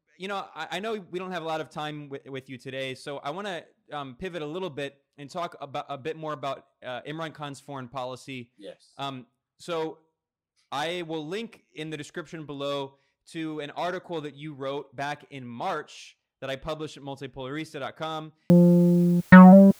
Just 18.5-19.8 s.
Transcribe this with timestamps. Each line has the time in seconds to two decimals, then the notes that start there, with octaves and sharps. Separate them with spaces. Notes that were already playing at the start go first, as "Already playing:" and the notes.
Already playing: F3
19.32 F#3
19.52 G3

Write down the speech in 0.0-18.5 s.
you know, I, I, know we don't have a lot of time with, with you today, so I want to um, pivot a little bit and talk about a bit more about uh, Imran Khan's foreign policy. Yes. Um, so I will link in the description below to an article that you wrote back in March that I published at multipolarista.com.